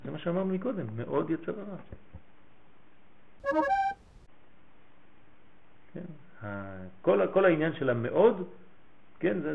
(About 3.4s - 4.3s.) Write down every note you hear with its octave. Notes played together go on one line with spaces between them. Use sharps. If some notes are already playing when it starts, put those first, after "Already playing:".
C#5
D#4
C#5
G5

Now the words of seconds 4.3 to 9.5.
כן? כל, כל העניין של המאוד, כן, זה,